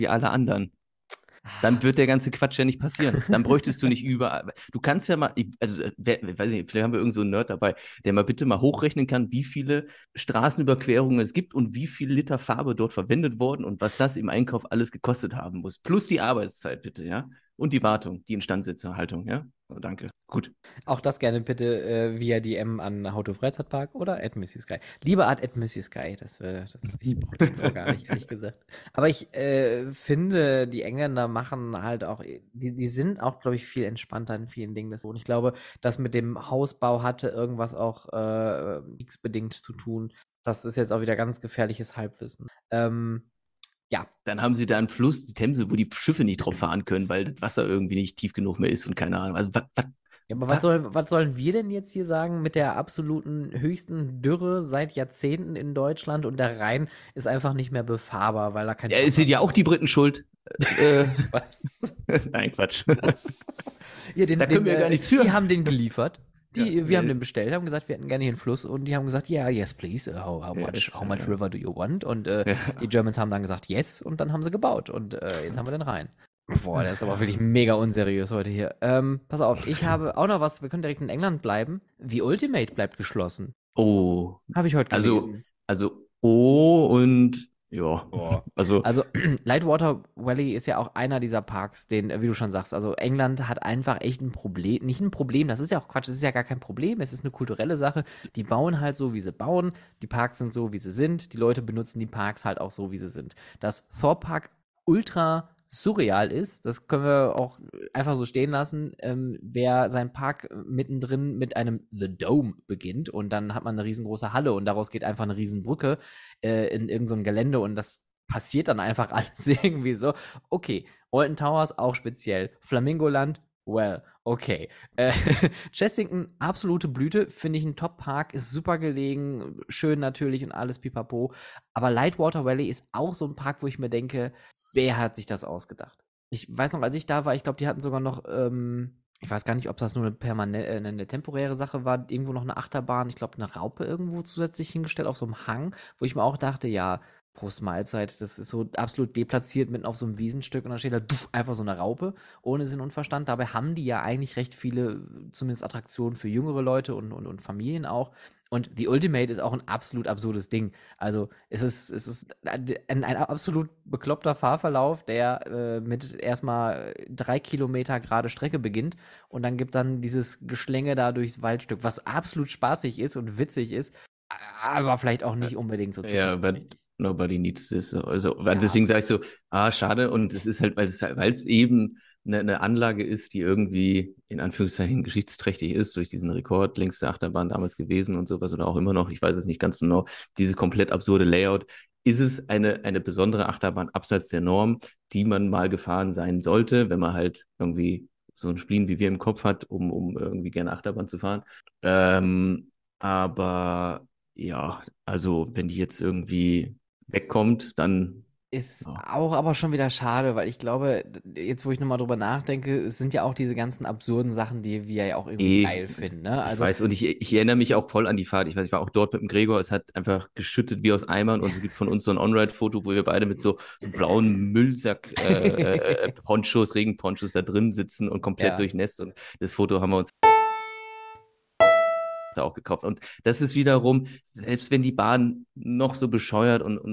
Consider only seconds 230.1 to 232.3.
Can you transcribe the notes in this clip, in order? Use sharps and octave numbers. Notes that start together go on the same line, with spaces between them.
A4
E5